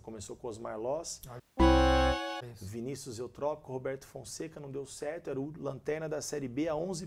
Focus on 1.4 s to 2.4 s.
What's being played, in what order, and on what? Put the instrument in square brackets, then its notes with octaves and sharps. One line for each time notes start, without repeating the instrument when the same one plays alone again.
[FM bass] C2 [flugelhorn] C4 [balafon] E4 [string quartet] C#5 F#5 G#5